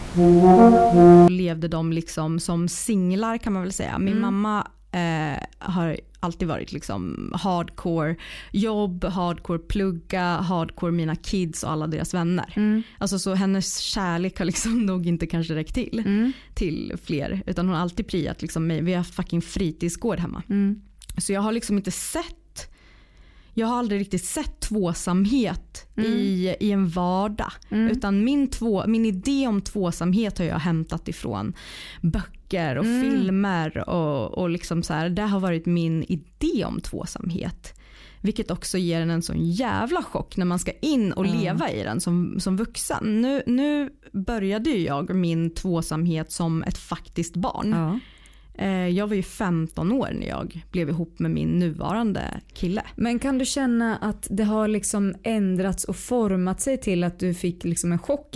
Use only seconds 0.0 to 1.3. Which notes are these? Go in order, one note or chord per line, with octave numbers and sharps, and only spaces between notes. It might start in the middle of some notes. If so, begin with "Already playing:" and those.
F3
F#3
A#3
F3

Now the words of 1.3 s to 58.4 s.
levde de liksom som singlar kan man väl säga. Min mamma eh, har alltid varit liksom hardcore jobb, hardcore plugga, hardcore mina kids och alla deras vänner. Alltså så hennes kärlek har liksom nog inte kanske räckt till till fler utan hon har alltid priat liksom mig. Vi har fucking fritidsgård hemma. Så jag har liksom inte sett jag har aldrig riktigt sett tvåsamhet i, i en vardag. Utan min, två, min idé om tvåsamhet har jag hämtat ifrån böcker och filmer. Och, och liksom så här, det har varit min idé om tvåsamhet. Vilket också ger en en sån jävla chock när man ska in och leva i den som, som vuxen. Nu, nu började jag min tvåsamhet som ett faktiskt barn. Eh, Jag var ju 15 år när jag blev ihop med min nuvarande kille. Men kan du känna att det har liksom ändrats och format sig till att du fick liksom en chock